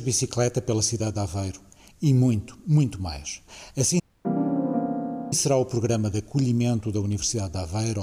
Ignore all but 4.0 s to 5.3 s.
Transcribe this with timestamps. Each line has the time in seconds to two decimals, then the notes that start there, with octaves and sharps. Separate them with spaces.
4.25 C3 E3 G3 A#3
4.36 D4
4.46 C#4
4.55 C4
4.64 B3
4.74 A#3